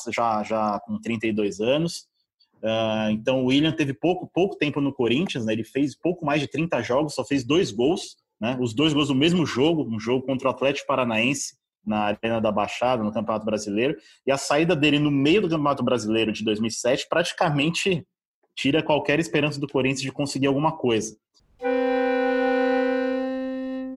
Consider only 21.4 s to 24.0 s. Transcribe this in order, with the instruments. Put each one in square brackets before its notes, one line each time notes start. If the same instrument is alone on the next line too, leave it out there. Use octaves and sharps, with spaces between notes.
[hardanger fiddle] C4 [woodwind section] B4 G5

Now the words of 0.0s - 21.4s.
já, já com 32 anos. Uh, então o William teve pouco, pouco tempo no Corinthians, né, ele fez pouco mais de 30 jogos, só fez dois gols, né, os dois gols no mesmo jogo, um jogo contra o Atlético Paranaense na Arena da Baixada, no Campeonato Brasileiro, e a saída dele no meio do Campeonato Brasileiro de 2007 praticamente tira qualquer esperança do Corinthians de conseguir alguma coisa.